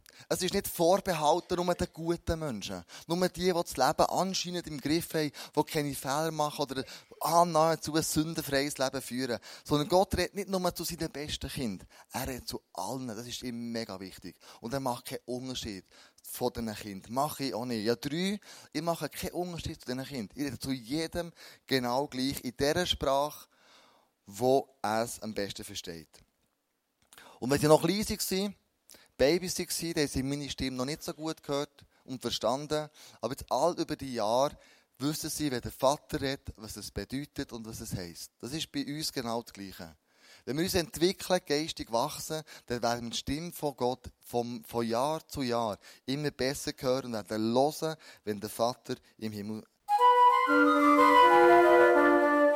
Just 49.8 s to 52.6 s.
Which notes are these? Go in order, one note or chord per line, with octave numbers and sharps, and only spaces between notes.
G#5
B4 B5
B5
B4
C6
D4 F6
D#6
D4
D6
B4 C6
B5
F4
G#5
B4 F5
D#5
F4
D5
D4 D5
D4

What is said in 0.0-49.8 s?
Es ist nicht vorbehalten nur den guten Menschen. Nur die, die das Leben anscheinend im Griff haben, die keine Fehler machen oder nahezu ein sündenfreies Leben führen. Sondern Gott redet nicht nur zu seinen besten Kindern. Er redet zu allen. Das ist ihm mega wichtig. Und er macht keinen Unterschied von diesen Kindern. Mache ich auch nicht. Ja, drei, ich mache keinen Unterschied zu diesen Kindern. Ich rede zu jedem genau gleich in der Sprache, wo er es am besten versteht. Und wenn sie noch klein waren, Babys waren, die haben meine Stimme noch nicht so gut gehört und verstanden. Aber jetzt all über die Jahre wissen sie, wenn der Vater redet, was es bedeutet und was es heisst. Das ist bei uns genau das Gleiche. Wenn wir uns entwickeln, geistig wachsen, dann werden wir die Stimme von Gott vom, von Jahr zu Jahr immer besser hören und werden hören, wenn der Vater im Himmel